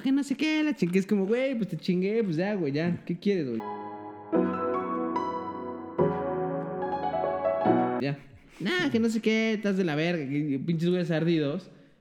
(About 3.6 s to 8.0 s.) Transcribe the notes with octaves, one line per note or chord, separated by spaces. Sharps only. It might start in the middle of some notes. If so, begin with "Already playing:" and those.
Already playing: G#2 G#5 B5
F#2 F#3 B3 E4
E6
C#6
B5
E2 C#3 F#3 C#4 B5
G#5
G#5
F#5
E5
C#5
E5
G#5
B2 F#3 E4 F#5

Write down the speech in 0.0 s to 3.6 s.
Que no sé qué. La chingue. Es como, güey, pues te chingué, pues ya, güey, ya. ¿Qué quieres, güey?